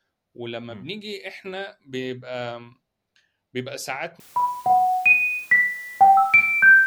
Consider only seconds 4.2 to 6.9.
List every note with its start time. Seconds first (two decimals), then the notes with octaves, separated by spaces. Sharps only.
4.36 B5
4.66 F#5
5.06 D#7
5.51 B6
6.01 G5
6.17 E6
6.34 D7
6.62 G6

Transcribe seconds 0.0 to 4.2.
ولما مم. بنيجي إحنا بيبقى بيبقى ساعات